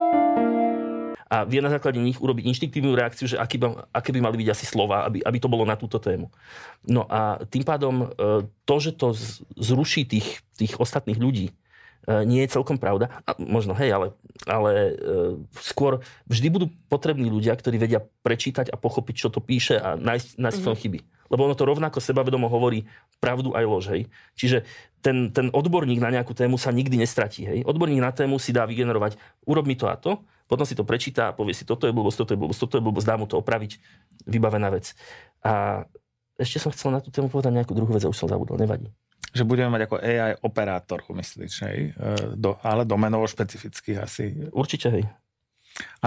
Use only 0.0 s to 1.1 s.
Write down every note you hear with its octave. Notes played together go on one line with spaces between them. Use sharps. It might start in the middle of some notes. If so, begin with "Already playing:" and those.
Already playing: E4 F5
D4
A#3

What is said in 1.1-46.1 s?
a vie na základe nich urobiť inštinktívnu reakciu, že aký by, aké by mali byť asi slova, aby, aby to bolo na túto tému. No a tým pádom e, to, že to zruší tých, tých ostatných ľudí, e, nie je celkom pravda. A možno, hej, ale, ale e, skôr vždy budú potrební ľudia, ktorí vedia prečítať a pochopiť, čo to píše a nájsť, nájsť mm-hmm. v tom mhm. chyby. Lebo ono to rovnako sebavedomo hovorí pravdu aj lož. Hej. Čiže ten, ten odborník na nejakú tému sa nikdy nestratí. Hej. Odborník na tému si dá vygenerovať, urob mi to a to, potom si to prečíta a povie si, toto je blbosť, toto je blbosť, toto je blbosť, dá mu to opraviť, vybavená vec. A ešte som chcel na tú tému povedať nejakú druhú vec a už som zabudol, nevadí. Že budeme mať ako AI operátorov, myslíš, hej? E, do, ale domenovo špecifických asi. Určite, hej. A